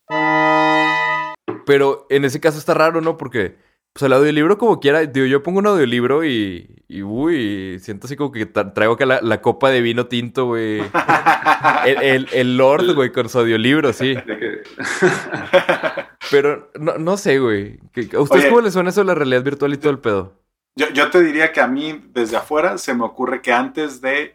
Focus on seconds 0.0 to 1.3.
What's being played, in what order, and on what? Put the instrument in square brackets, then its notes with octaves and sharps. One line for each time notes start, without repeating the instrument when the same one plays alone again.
[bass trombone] D#3 [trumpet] D#5 [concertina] A5 B5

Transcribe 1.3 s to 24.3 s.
Pero en ese caso está raro, ¿no? Porque, pues el audiolibro como quiera, digo, yo pongo un audiolibro y, y uy, siento así como que tra- traigo acá la, la copa de vino tinto, güey. El, el, el Lord, güey, con su audiolibro, sí. Pero no, no sé, güey. ¿Qué- ¿A ustedes Oye. cómo les suena eso de la realidad virtual y todo el pedo? Yo, yo te diría que a mí, desde afuera, se me ocurre que antes de